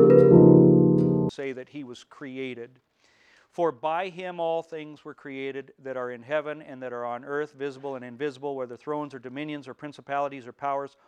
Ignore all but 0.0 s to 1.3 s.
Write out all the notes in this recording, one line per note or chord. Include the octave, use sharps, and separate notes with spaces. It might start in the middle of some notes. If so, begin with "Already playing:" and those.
Already playing: C#3 F3 A#3 D#4 G4 G#4 A#4
B4
C#3 F3 A#3 D#4